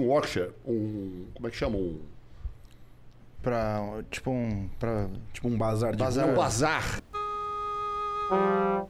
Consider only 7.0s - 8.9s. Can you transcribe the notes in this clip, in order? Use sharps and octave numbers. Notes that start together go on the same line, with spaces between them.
G#4
F3 G3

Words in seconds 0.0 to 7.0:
um workshop, um. Como é que chama? Um, Pra. Tipo um. Pra. Tipo um bazar de Bazar. um bazar,